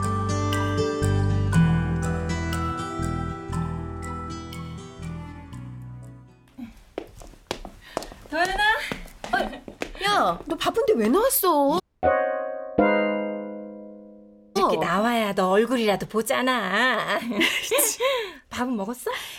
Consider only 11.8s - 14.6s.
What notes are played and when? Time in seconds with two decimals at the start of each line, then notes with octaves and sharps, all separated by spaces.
12.03 C5 C#5 D#5 F#5
12.78 G#3 D#4 B4 C5 F5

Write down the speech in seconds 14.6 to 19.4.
이렇게 나와야 너 얼굴이라도 보잖아. 밥은 먹었어?